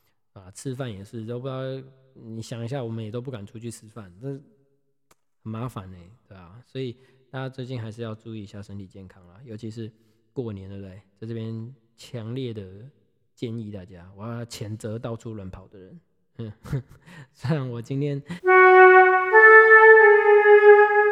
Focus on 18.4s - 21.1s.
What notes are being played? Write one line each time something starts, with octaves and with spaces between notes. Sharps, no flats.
F#4
A4
G#4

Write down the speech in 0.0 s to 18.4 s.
啊，吃饭也是都不知道，你想一下，我们也都不敢出去吃饭，这很麻烦呢，对啊。所以大家最近还是要注意一下身体健康啦，尤其是。过年，对不对？在这边强烈的建议大家，我要谴责到处乱跑的人。嗯，虽然我今天